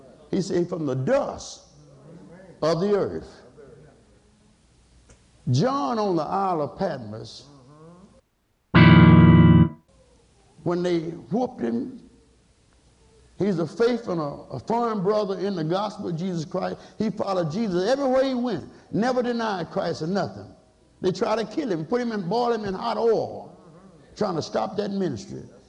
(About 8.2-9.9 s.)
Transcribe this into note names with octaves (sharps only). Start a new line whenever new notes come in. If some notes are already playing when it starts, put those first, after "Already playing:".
F2 A#2 D#3 F3 E4